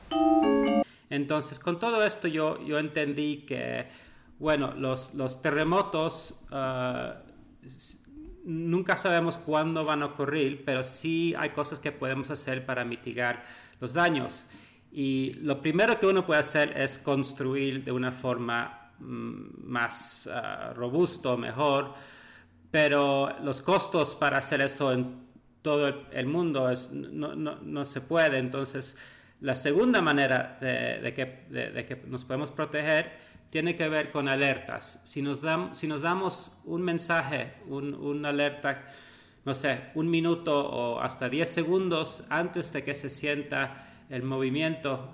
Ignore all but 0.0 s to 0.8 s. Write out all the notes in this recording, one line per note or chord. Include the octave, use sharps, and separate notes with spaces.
D#4 E4 E5 G5
A3 C#4 G#4 C#5
G#3 A3 D4 C#5 F5